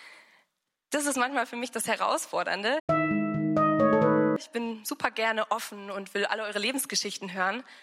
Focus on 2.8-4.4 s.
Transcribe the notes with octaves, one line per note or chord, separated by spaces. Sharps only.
D#3 E5
G#3
D#3
D#3 D#5
A3 C#5
A4
D#3 B4